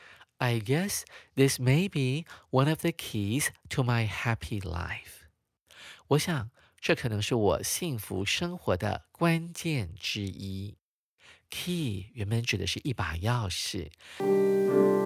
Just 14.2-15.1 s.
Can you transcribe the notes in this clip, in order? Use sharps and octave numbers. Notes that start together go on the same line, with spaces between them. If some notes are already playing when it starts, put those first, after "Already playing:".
Already playing: C3 D#3 G3 D4 G4
C3 G3 D4 F4 A4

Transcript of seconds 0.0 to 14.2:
I guess this may be one of the keys to my happy life。我想这可能是我幸福生活的关键之一。Key 原本指的是一把钥匙，